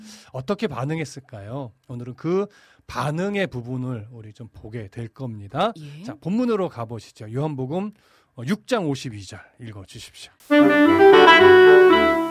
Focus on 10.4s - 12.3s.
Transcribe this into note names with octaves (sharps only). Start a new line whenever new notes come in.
D4
C#3 G3
D4
G2 E4
G4
D3 G3 F#4
E4
G2 F#4
D3 G3
D2 E4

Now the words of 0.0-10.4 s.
음. 어떻게 반응했을까요? 오늘은 그 반응의 부분을 우리 좀 보게 될 겁니다. 예. 자, 본문으로 가보시죠. 요한복음 6장 52절 읽어 주십시오.